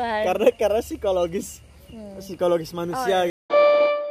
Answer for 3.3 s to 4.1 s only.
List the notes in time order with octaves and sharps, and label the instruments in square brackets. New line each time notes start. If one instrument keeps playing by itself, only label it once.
[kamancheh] D5